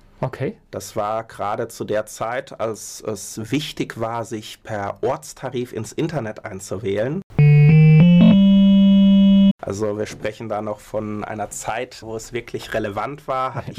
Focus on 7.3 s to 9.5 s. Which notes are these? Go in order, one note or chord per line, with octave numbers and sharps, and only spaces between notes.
D3
D#3
F3
A3
G3